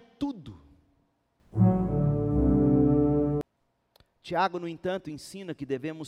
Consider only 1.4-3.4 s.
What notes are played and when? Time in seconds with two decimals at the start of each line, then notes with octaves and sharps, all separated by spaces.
1.55 A1 A2 F#3
1.95 D3
2.34 C2 C3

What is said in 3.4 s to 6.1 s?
Tiago, no entanto, ensina que devemos